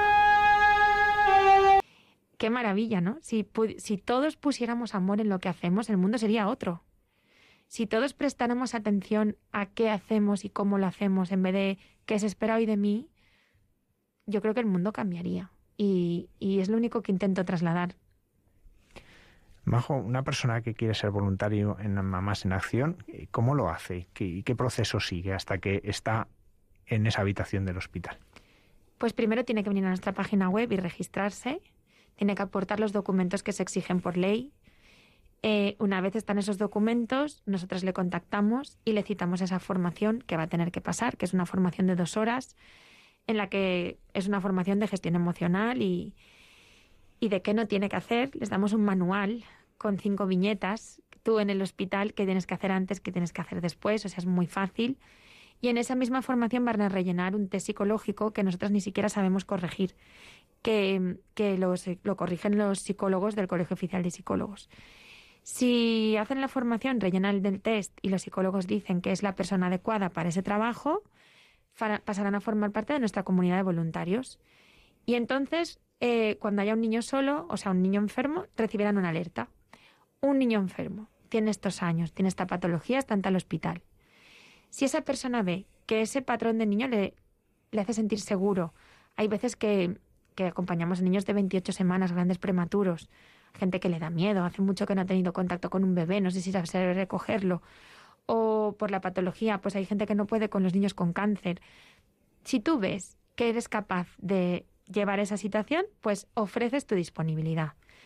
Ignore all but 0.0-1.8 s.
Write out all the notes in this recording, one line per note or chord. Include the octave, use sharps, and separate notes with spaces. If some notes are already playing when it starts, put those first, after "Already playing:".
Already playing: G#4
G4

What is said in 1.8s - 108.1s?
qué maravilla, ¿no? Si todos pusiéramos amor en lo que hacemos, el mundo sería otro. Si todos prestáramos atención a qué hacemos y cómo lo hacemos en vez de qué se espera hoy de mí, yo creo que el mundo cambiaría. Y, y es lo único que intento trasladar. Majo, una persona que quiere ser voluntario en Mamás en Acción, ¿cómo lo hace? ¿Qué, ¿Qué proceso sigue hasta que está en esa habitación del hospital? Pues primero tiene que venir a nuestra página web y registrarse. Tiene que aportar los documentos que se exigen por ley. Eh, una vez están esos documentos, nosotros le contactamos y le citamos esa formación que va a tener que pasar, que es una formación de dos horas, en la que es una formación de gestión emocional y, y de qué no tiene que hacer. Les damos un manual con cinco viñetas, tú en el hospital, qué tienes que hacer antes, qué tienes que hacer después, o sea, es muy fácil. Y en esa misma formación van a rellenar un test psicológico que nosotros ni siquiera sabemos corregir, que, que lo corrigen los psicólogos del Colegio Oficial de Psicólogos. Si hacen la formación, rellenan el test y los psicólogos dicen que es la persona adecuada para ese trabajo, pasarán a formar parte de nuestra comunidad de voluntarios. Y entonces, eh, cuando haya un niño solo, o sea, un niño enfermo, recibirán una alerta un niño enfermo, tiene estos años, tiene esta patología, está en tal hospital. Si esa persona ve que ese patrón de niño le, hace sentir seguro, hay veces que, que acompañamos a niños de 28 semanas, grandes prematuros, gente que le da miedo, hace mucho que no ha tenido contacto con un bebé, no sé si sabe recogerlo, o por la patología, pues hay gente que no puede con los niños con cáncer. Si tú ves que eres capaz de llevar esa situación, pues ofreces tu disponibilidad.